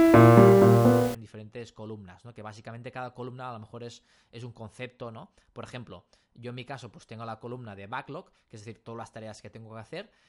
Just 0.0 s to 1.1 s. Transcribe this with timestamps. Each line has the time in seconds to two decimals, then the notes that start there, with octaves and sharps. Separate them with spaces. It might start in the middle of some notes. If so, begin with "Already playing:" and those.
Already playing: E4
0.14 A#2
0.37 G3
0.61 A#2
0.85 B3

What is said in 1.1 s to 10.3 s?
en diferentes columnas, ¿no? Que básicamente cada columna a lo mejor es, es un concepto, ¿no? Por ejemplo, yo en mi caso, pues tengo la columna de backlog, que es decir, todas las tareas que tengo que hacer.